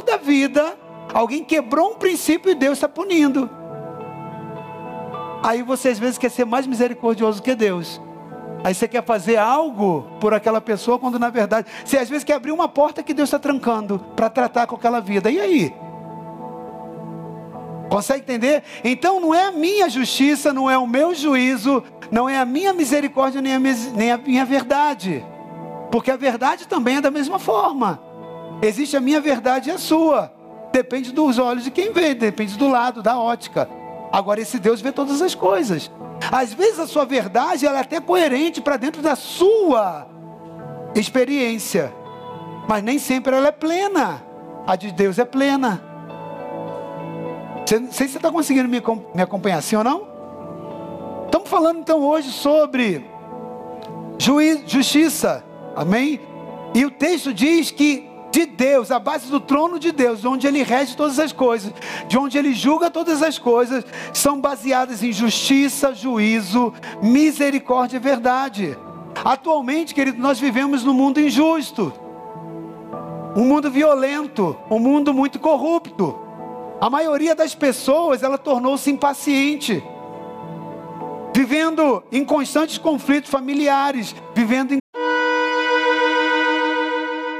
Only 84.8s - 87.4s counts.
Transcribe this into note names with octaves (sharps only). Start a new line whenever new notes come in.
D#4 B4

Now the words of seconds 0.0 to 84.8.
da vida, alguém quebrou um princípio e Deus está punindo. Aí você às vezes quer ser mais misericordioso que Deus. Aí você quer fazer algo por aquela pessoa, quando na verdade, você às vezes quer abrir uma porta que Deus está trancando para tratar com aquela vida. E aí? Consegue entender? Então não é a minha justiça, não é o meu juízo, não é a minha misericórdia, nem a, nem a minha verdade. Porque a verdade também é da mesma forma. Existe a minha verdade e a sua. Depende dos olhos de quem vê, depende do lado, da ótica. Agora esse Deus vê todas as coisas. Às vezes a sua verdade ela é até coerente para dentro da sua experiência, mas nem sempre ela é plena. A de Deus é plena. Não sei se você está conseguindo me, me acompanhar, sim ou não? Estamos falando então hoje sobre juiz, justiça, amém? E o texto diz que de Deus, a base do trono de Deus, onde Ele rege todas as coisas, de onde Ele julga todas as coisas, são baseadas em justiça, juízo, misericórdia e verdade. Atualmente, querido, nós vivemos num mundo injusto, um mundo violento, um mundo muito corrupto. A maioria das pessoas, ela tornou-se impaciente, vivendo em constantes conflitos familiares, vivendo em